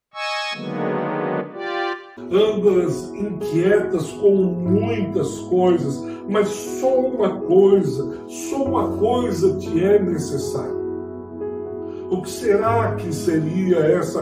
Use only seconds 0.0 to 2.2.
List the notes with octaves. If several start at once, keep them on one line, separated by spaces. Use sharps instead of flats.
D#5 G#5 C#6 E6
D3 D#3 F#3 G#3 A#3 B3
F4 G4 D5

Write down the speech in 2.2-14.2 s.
andas inquietas com muitas coisas, mas só uma coisa, só uma coisa te é necessária. O que será que seria essa